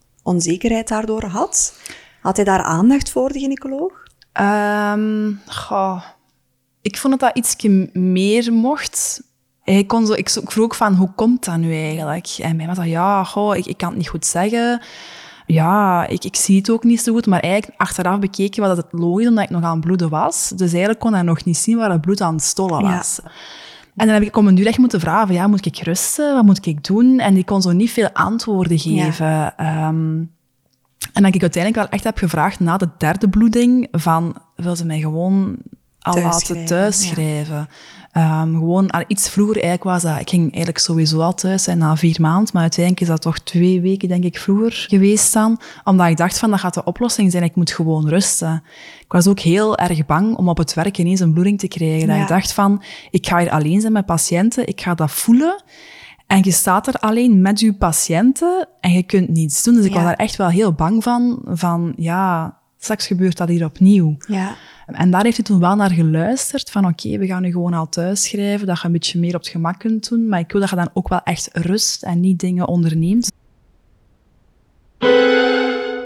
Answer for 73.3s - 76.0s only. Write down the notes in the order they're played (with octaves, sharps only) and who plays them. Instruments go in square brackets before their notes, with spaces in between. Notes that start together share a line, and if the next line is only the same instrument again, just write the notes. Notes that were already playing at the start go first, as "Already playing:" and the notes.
[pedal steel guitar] C4 [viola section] G#4 A4 F#5 [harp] B4 C5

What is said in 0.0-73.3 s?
onzekerheid daardoor had? Had hij daar aandacht voor, de gynaecoloog? Ehm, goh, ik vond dat dat iets meer mocht. Hij kon zo, ik zo- ik vroeg ook van, hoe komt dat nu eigenlijk? En mij was dat, ja, goh, ik, ik kan het niet goed zeggen. Ja, ik, ik zie het ook niet zo goed. Maar eigenlijk, achteraf bekeken was het logisch, omdat ik nog aan het bloeden was. Dus eigenlijk kon hij nog niet zien waar het bloed aan het stollen Ja. was. En dan heb ik om een duur echt moeten vragen, ja, moet ik rusten? Wat moet ik doen? En die kon zo niet veel antwoorden geven. Ehm, en dat ik uiteindelijk wel echt heb gevraagd na de derde bloeding van, wil ze mij gewoon al laten Thuisschrijven, thuisschrijven? Ehm, gewoon al iets vroeger eigenlijk was dat, ik ging eigenlijk sowieso al thuis zijn na vier maanden, maar uiteindelijk is dat toch twee weken denk ik vroeger geweest dan, omdat ik dacht van, dat gaat de oplossing zijn, ik moet gewoon rusten. Ik was ook heel erg bang om op het werk ineens een bloeding te krijgen. Dat ik dacht van, ik ga hier alleen zijn met patiënten, ik ga dat voelen. En je staat er alleen met je patiënten en je kunt niets doen. Dus ik Ja. was daar echt wel heel bang van, van ja, straks gebeurt dat hier opnieuw. Ja. En daar heeft hij toen wel naar geluisterd, van oké, we gaan nu gewoon al thuis schrijven, dat je een beetje meer op het gemak kunt doen, maar ik wil dat je dan ook wel echt rust en niet dingen onderneemt.